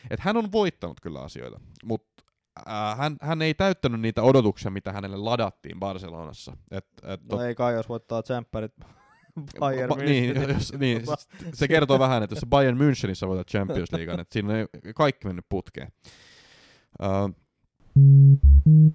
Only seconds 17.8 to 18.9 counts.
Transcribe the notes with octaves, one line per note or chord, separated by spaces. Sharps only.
C#3
C#2
D#3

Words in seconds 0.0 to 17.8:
Että hän on voittanut kyllä asioita, mutta äh, hän, hän ei täyttänyt niitä odotuksia, mitä hänelle ladattiin Barcelonassa. Et, et, No ei kai, jos voittaa tsemppärit Bayern Ba- niin, jos, niin, se kertoo vähän, että jos Bayern Münchenissä voitat Champions Leaguean, että siinä on kaikki mennyt putkeen. Uh,